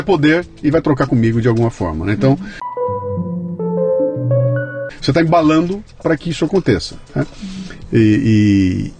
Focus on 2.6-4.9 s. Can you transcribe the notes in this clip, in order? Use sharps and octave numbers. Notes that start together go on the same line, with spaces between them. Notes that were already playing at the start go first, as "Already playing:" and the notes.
B5
B4
G2
F3
A4
C5
D4
B2
C#5
F#6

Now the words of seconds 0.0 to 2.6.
poder e vai trocar comigo de alguma forma. Né? Então, uhum.